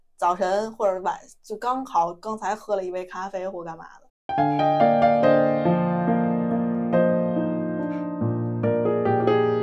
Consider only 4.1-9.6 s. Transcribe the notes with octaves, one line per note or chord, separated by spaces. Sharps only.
G5
D3 F5 G#5
D#5 G5
A#3 D5 F5
D5 F5
D3 C5 D#5
F3
A#3
A#3
F3 C5 D#5
D#4
D4
A#2
A#2 A#4 D5
G#4
A#2 G4
G4
G#4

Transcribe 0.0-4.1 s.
早晨或者晚就刚好刚才喝了一杯咖啡或干嘛的。